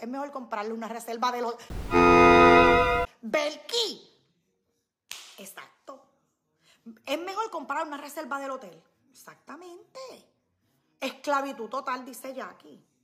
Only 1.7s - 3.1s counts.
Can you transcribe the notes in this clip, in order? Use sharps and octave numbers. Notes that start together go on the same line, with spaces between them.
F2 B4 F5 D#6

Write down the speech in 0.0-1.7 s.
Es mejor comprarle una reserva de los.